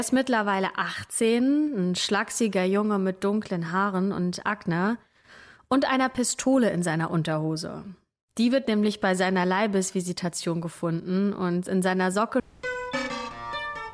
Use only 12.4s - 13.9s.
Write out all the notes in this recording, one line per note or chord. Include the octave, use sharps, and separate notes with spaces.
B4
B3
A#3
A#2
D5
A4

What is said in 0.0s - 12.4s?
ist mittlerweile 18, ein schlachsiger Junge mit dunklen Haaren und Akne und einer Pistole in seiner Unterhose. Die wird nämlich bei seiner Leibesvisitation gefunden und in seiner Socke